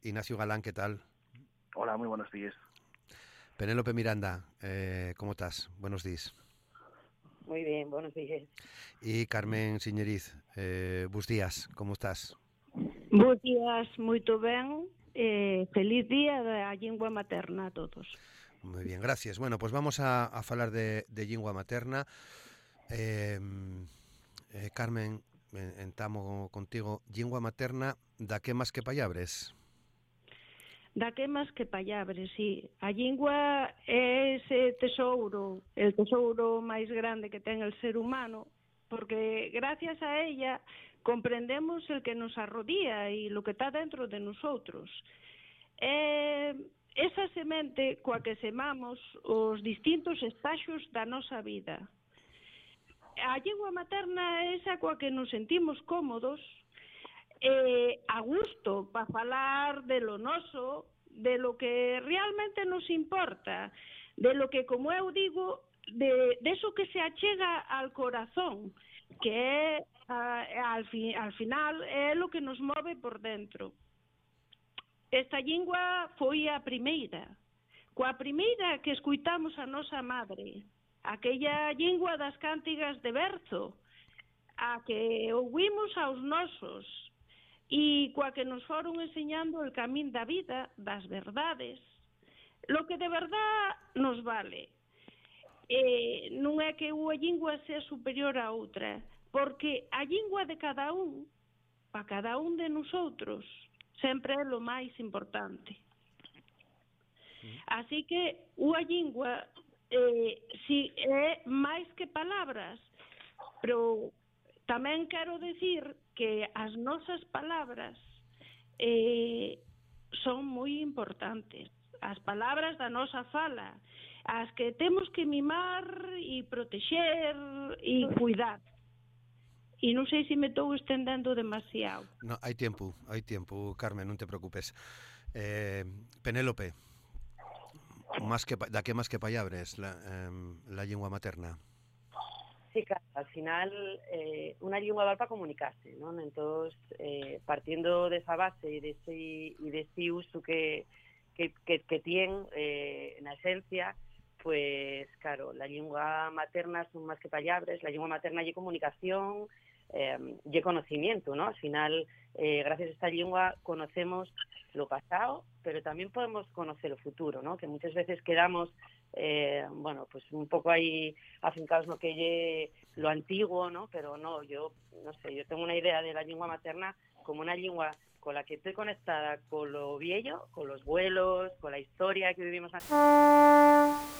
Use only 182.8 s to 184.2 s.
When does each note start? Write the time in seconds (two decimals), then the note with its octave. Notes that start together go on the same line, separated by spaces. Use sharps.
182.92 D4